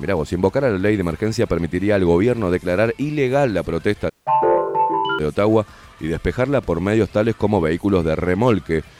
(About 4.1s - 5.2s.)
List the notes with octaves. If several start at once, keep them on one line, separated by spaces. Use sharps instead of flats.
D#5 G5 A5 C6
F4 G4 A4 C5 D5
B4 C6
A5
E4 G4 B5
F6 F#7